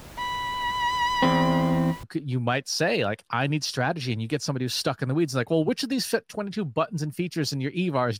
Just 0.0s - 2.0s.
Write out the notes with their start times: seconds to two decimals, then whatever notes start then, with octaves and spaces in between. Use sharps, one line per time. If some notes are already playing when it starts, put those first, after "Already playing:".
0.18 B5
1.22 E2 C4